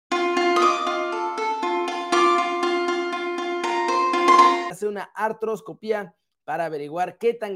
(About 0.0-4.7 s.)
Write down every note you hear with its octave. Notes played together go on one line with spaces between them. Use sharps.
F4
F4
D#6
D#5 D6
F4
A4
A4
F4
F4
F4 D6
F4
F4
F4
F4
F4
F4 A#5
C5
F4
C6
F4 A#5